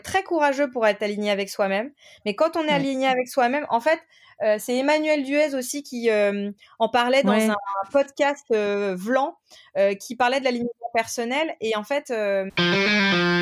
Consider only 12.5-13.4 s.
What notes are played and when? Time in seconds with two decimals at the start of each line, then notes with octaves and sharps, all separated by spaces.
12.58 F3
12.72 G3
12.86 G#3
12.99 G3
13.12 F3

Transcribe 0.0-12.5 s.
très courageux pour être aligné avec soi-même. Mais quand on est aligné avec soi-même, en fait, c'est Emmanuel Duez aussi qui en parlait dans un, podcast Vlan qui parlait de l'alignement personnel. Et en fait,